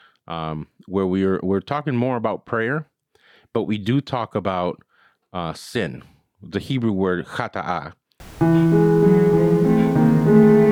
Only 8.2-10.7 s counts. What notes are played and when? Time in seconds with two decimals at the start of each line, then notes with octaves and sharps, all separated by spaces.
8.41 E3
8.72 G#3
9.02 F#3 G#3
9.33 E3 F3
9.65 A3 C4
9.95 D#3 A#3
10.26 G#3 A3